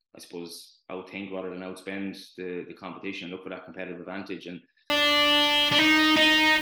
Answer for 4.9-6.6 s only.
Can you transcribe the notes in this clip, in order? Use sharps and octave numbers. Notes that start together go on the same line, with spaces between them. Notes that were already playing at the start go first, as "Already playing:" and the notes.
Already playing: D4
D4
D#4
D#4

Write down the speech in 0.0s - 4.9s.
I suppose, outthink rather than outspend the, the competition, look for that competitive advantage. And